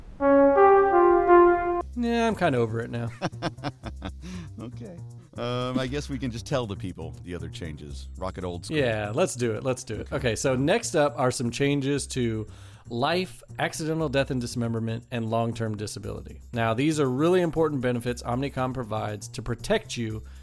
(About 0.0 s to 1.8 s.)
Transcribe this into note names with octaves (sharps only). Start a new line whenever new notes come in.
C#4
G4
F4
F4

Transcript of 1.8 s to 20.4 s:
Yeah, I'm kind of over it now. Okay. Um, I guess we can just tell the people the other changes. Rocket old school. Yeah, let's do it. Let's do it. Okay, so next up are some changes to life, accidental death and dismemberment, and long term disability. Now, these are really important benefits Omnicom provides to protect you